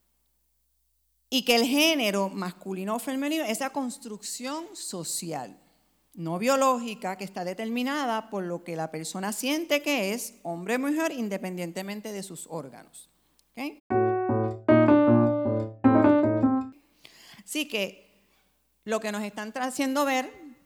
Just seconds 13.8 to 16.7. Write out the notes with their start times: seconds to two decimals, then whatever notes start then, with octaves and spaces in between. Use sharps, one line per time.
13.90 A2 F#4
14.29 A2
14.68 A#2 D#4
14.88 D4
15.07 A#2
15.45 A2
15.84 A2 C4
15.95 D#4
16.04 D4
16.23 A2 D#4
16.43 C4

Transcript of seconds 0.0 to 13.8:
y que el género masculino o femenino es construcción social, no biológica, que está determinada por lo que la persona siente que es hombre o mujer independientemente de sus órganos.